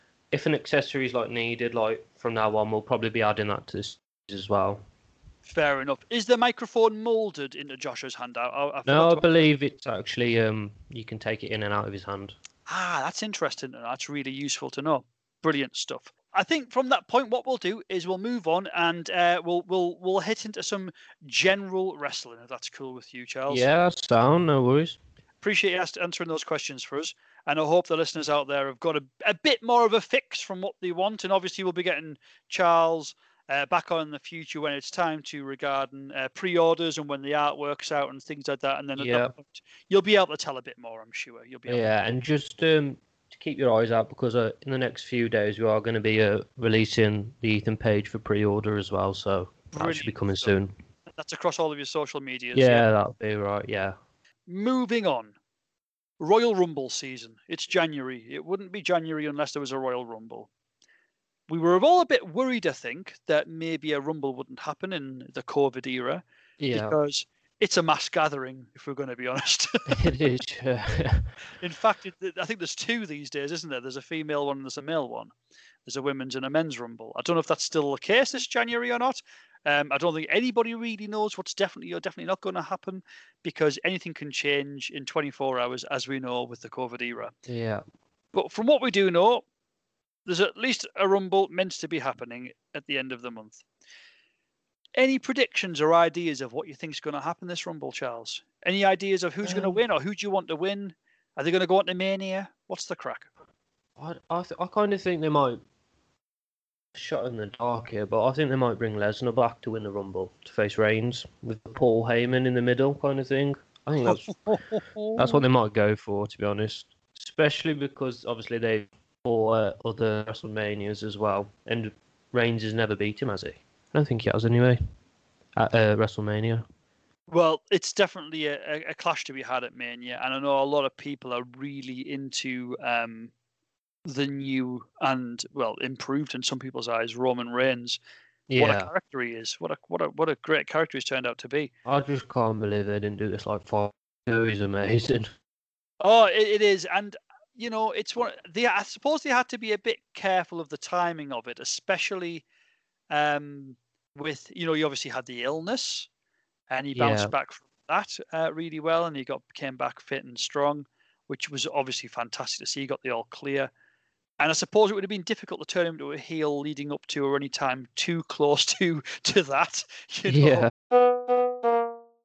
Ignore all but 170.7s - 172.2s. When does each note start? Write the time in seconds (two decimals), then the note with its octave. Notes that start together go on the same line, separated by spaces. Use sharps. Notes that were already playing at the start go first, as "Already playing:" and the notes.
170.92 B3
171.28 B3
171.64 A#3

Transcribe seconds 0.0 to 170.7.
if an accessory is like needed, like from now on, we'll probably be adding that to this as well. Fair enough. Is the microphone molded into Joshua's hand? I, I, No, I believe it's actually um, you can take it in and out of his hand. Ah, that's interesting. and That's really useful to know. Brilliant stuff. I think from that point, what we'll do is we'll move on and uh, we'll we'll we'll hit into some general wrestling. If that's cool with you, Charles. Yeah, sound, no worries. Appreciate you answering those questions for us, and I hope the listeners out there have got a, a bit more of a fix from what they want. And obviously, we'll be getting Charles uh, back on in the future when it's time to regarding uh, pre-orders and when the artwork's out and things like that. And then Yeah. point, you'll be able to tell a bit more. I'm sure you'll be. Able Yeah, and just um, to keep your eyes out because uh, in the next few days we are going to be uh, releasing the Ethan Page for pre-order as well, so that should be coming soon. That's across all of your social medias. Yeah, that'll be right. Yeah. Moving on. Royal Rumble season. It's January. It wouldn't be January unless there was a Royal Rumble. We were all a bit worried, I think, that maybe a Rumble wouldn't happen in the COVID era Yeah, because it's a mass gathering, if we're going to be honest. it is. Yeah. in fact, it, I think there's two these days, isn't there? There's a female one and there's a male one. There's a women's and a men's Rumble. I don't know if that's still the case this January or not. Um, I don't think anybody really knows what's definitely or definitely not going to happen because anything can change in 24 hours, as we know with the COVID era. yeah. But from what we do know, there's at least a Rumble meant to be happening at the end of the month. Any predictions or ideas of what you think is going to happen this Rumble, Charles? Any ideas of who's going to Um, win or who do you want to win? Are they going to go on to Mania? What's the crack? I I, th- I kind of think they might shot in the dark here, but I think they might bring Lesnar back to win the Rumble to face Reigns with Paul Heyman in the middle, kind of thing. I think that's that's what they might go for, to be honest. Especially because obviously they fought uh, other WrestleManias as well, and Reigns has never beat him, has he? I don't think he has anyway. At uh, WrestleMania. Well, it's definitely a, a, clash to be had at Mania, and I know a lot of people are really into um, the new and well improved in some people's eyes Roman Reigns. Yeah. What a character he is! What a what a what a great character he's turned out to be. I just can't believe they didn't do this like five. years. He's amazing. Oh, it, it is, and you know, it's one. They, I suppose they had to be a bit careful of the timing of it, especially um, with you know, he obviously had the illness, and he bounced Yeah. back from that uh, really well, and he got came back fit and strong, which was obviously fantastic to see. He got the all clear, and I suppose it would have been difficult to turn him to a heel leading up to or any time too close to to that. You know?